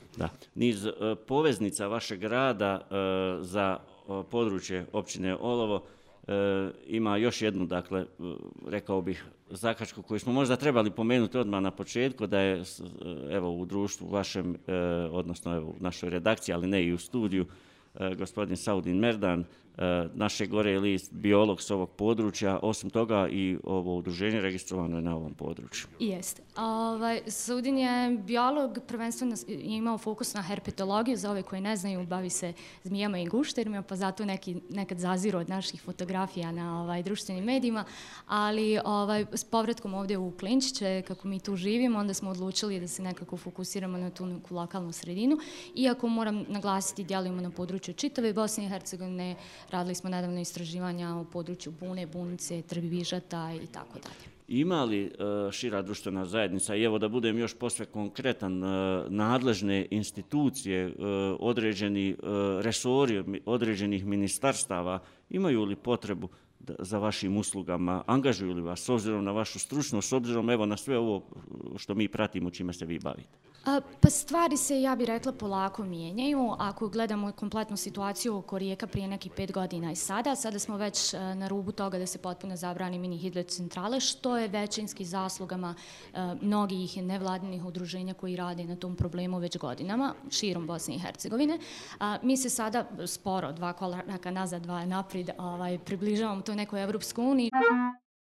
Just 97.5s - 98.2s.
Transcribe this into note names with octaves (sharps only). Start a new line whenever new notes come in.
C4
A#4
B3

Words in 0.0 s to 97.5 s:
Da. Niz e, poveznica vašeg rada e, za područje općine Olovo ima još jednu, dakle, rekao bih, zakačku koju smo možda trebali pomenuti odmah na početku, da je evo u društvu vašem, odnosno evo, u našoj redakciji, ali ne i u studiju, gospodin Saudin Merdan, E, naše gore list biolog s ovog područja, osim toga i ovo udruženje registrovano je na ovom području. Jeste. Ovaj, Sudin je biolog, prvenstveno je imao fokus na herpetologiju, za ove koji ne znaju, bavi se zmijama i gušterima, pa zato neki, nekad zaziru od naših fotografija na ovaj, društvenim medijima, ali ovaj, s povratkom ovdje u Klinčiće, kako mi tu živimo, onda smo odlučili da se nekako fokusiramo na tu neku lokalnu sredinu, iako moram naglasiti, djelujemo na području čitave Bosne i Hercegovine, Radili smo nedavno istraživanja u području Bune, Bunice, Trbivižata i tako dalje. Ima li e, šira društvena zajednica, i evo da budem još posve konkretan, e, nadležne institucije, e, određeni resori određenih ministarstava, imaju li potrebu za vašim uslugama, angažuju li vas s obzirom na vašu stručnost, s obzirom evo na sve ovo što mi pratimo, čime se vi bavite? Pa stvari se, ja bih rekla, polako mijenjaju. Ako gledamo kompletnu situaciju oko rijeka prije nekih pet godina i sada, sada smo već e, na rubu toga da se potpuno zabrani mini hidrocentrale, što je većinski zaslugama e, mnogih nevladinih udruženja koji rade na tom problemu već godinama, širom Bosne i Hercegovine. Mi se sada sporo, dva kolaka nazad, dva naprijed, ovaj, približavamo to nekoj Evropskoj uniji,